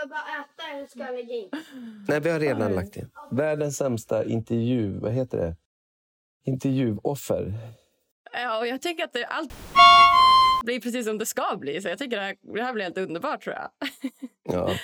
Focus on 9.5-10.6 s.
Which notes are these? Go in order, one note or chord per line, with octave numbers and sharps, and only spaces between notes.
F5 C#6
C6